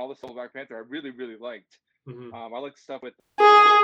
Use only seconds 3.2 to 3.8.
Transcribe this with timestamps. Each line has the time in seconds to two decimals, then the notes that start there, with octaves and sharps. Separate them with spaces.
3.40 G#4